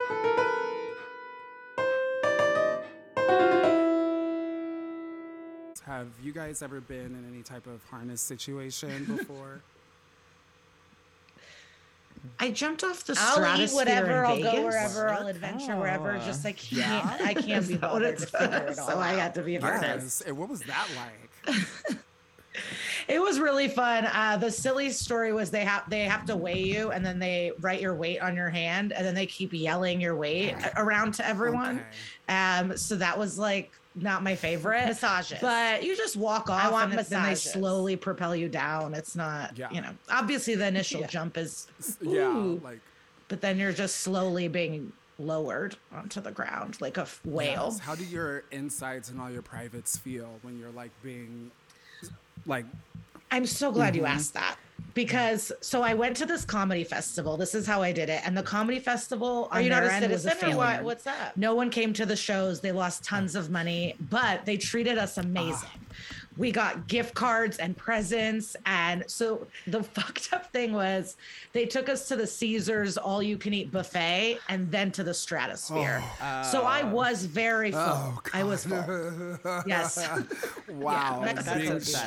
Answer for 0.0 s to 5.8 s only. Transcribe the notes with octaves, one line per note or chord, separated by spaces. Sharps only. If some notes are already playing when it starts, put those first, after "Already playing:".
Already playing: B4
A4
A#4
B4
C5
D5
D5
D#5
C5
F#4
F4
F4
E4